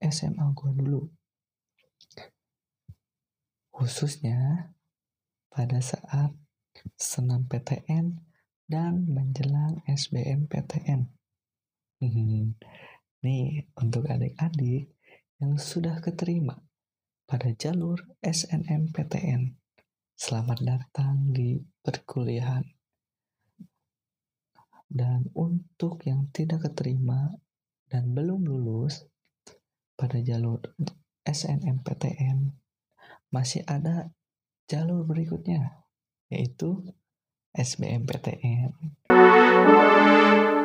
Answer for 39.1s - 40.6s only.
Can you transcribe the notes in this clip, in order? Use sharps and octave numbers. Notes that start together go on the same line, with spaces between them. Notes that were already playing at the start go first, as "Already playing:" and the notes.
Already playing: F#3 B3 F#4 A4
G#3 D4 A4